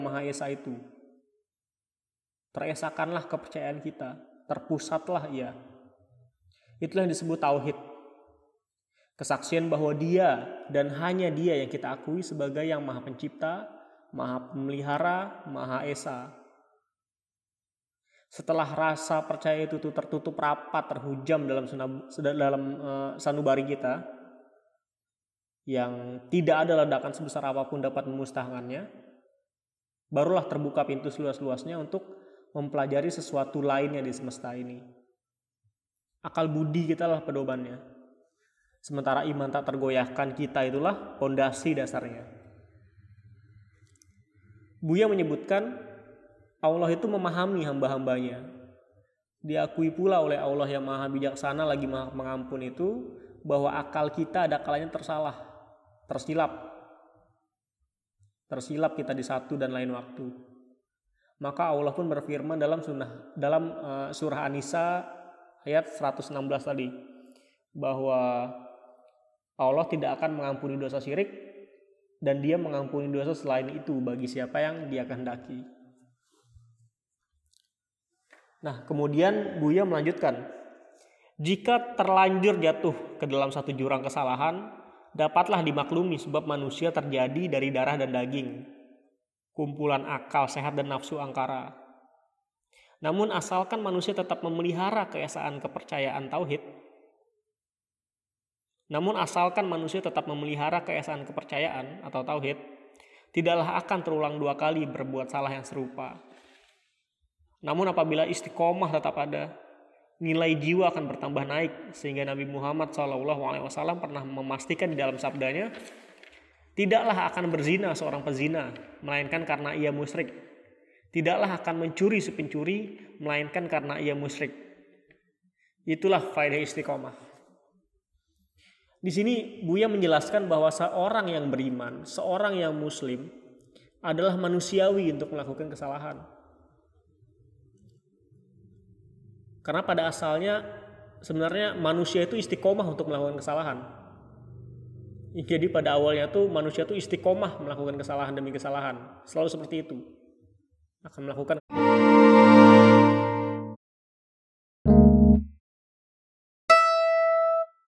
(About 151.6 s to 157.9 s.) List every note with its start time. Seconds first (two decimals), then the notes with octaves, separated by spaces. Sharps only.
151.76 A2 D4 A#4 C5
154.86 D2 G#3 A#3
156.70 E5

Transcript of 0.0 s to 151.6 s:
maha esa itu. Teresakanlah kepercayaan kita terpusatlah ia. Itulah yang disebut tauhid. Kesaksian bahwa dia dan hanya dia yang kita akui sebagai yang maha pencipta, maha pemelihara, maha esa. Setelah rasa percaya itu tuh tertutup rapat, terhujam dalam dalam uh, sanubari kita, yang tidak ada ledakan sebesar apa pun dapat memusnahkannya, barulah terbuka pintu seluas-luasnya untuk mempelajari sesuatu lainnya di semesta ini. Akal budi kita lah pedomannya. Sementara iman tak tergoyahkan kita itulah pondasi dasarnya. Buya menyebutkan Allah itu memahami hamba-hambanya. Diakui pula oleh Allah yang maha bijaksana lagi maha mengampun itu bahwa akal kita ada kalanya tersalah, tersilap. Tersilap kita di satu dan lain waktu. Maka Allah pun berfirman dalam sunnah dalam uh, surah An-Nisa ayat 116 tadi bahwa Allah tidak akan mengampuni dosa syirik dan dia mengampuni dosa selain itu bagi siapa yang dia kehendaki. Nah, kemudian Buya melanjutkan, jika terlanjur jatuh ke dalam satu jurang kesalahan, dapatlah dimaklumi sebab manusia terjadi dari darah dan daging, kumpulan akal sehat dan nafsu angkara. Namun asalkan manusia tetap memelihara keesaan kepercayaan tauhid, Namun asalkan manusia tetap memelihara keesaan kepercayaan atau tauhid, tidaklah akan terulang dua kali berbuat salah yang serupa. Namun apabila istiqomah tetap ada, nilai jiwa akan bertambah naik sehingga Nabi Muhammad SAW pernah memastikan di dalam sabdanya, tidaklah akan berzina seorang pezina, melainkan karena ia musyrik. Tidaklah akan mencuri si pencuri, melainkan karena ia musyrik. Itulah faedah istiqomah. Di sini Buya menjelaskan bahwa seorang yang beriman, seorang yang muslim adalah manusiawi untuk melakukan kesalahan. Karena pada asalnya sebenarnya manusia itu istiqomah untuk melakukan kesalahan. Jadi pada awalnya tuh manusia tuh istiqomah melakukan kesalahan demi kesalahan. Selalu seperti itu. Akan melakukan